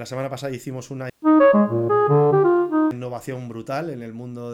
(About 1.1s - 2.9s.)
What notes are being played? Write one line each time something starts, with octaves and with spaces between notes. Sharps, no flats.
D#4
C#5
G#3
A#2
G#4
D3
G4
F4
D#4